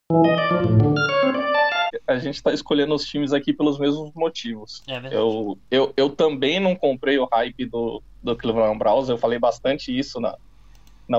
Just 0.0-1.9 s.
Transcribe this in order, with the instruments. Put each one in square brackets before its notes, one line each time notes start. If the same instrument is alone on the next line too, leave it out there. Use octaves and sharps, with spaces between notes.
[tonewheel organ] E3
D#5
D5
F3
A2
D3
F6
C#5
C4
D5
A5
F5